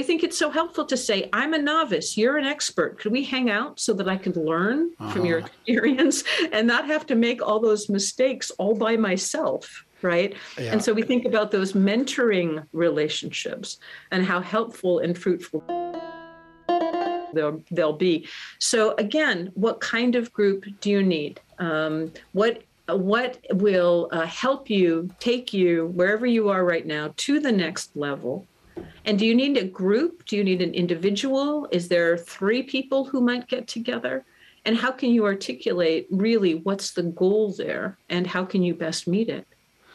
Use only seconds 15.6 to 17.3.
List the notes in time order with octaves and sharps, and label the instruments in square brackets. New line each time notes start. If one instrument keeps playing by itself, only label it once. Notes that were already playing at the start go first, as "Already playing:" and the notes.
Already playing: [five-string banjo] E3 B3
F4
E4
F4
E4
F4
G4
F4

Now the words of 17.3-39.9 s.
they'll, they'll be. So, again, what kind of group do you need? Um, what what will uh, help you take you wherever you are right now to the next level. And do you need a group? Do you need an individual? Is there three people who might get together? And how can you articulate really what's the goal there and how can you best meet it